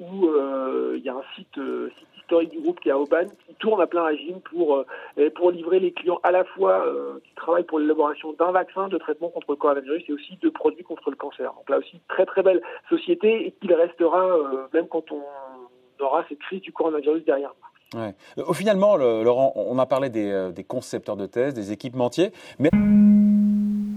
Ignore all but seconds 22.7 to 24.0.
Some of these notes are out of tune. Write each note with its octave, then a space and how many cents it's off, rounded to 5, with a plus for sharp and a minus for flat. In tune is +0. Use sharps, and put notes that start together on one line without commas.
G#3 -5